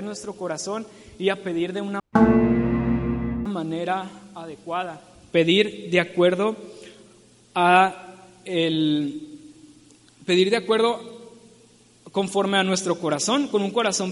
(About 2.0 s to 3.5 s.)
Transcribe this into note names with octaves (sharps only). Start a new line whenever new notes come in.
C2 F2 A#2 A3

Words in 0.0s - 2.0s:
nuestro corazón y a pedir de una